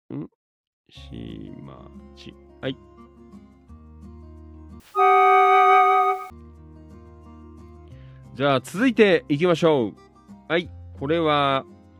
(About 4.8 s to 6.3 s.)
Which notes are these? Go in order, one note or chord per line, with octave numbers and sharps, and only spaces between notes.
G4 F#5 G#5 D#6